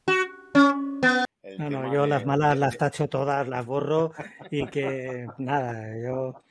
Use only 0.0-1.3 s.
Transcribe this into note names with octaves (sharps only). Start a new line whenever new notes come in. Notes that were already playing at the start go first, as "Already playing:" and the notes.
F#4
C#4
B3